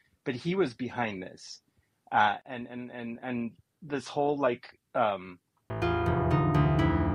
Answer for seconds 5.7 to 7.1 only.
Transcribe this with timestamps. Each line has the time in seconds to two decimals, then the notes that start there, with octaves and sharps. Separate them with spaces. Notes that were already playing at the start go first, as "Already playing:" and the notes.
Already playing: A1 A2
5.82 E2 F4
6.06 F1
6.30 D3 D#4
6.54 D2
6.79 F2 E4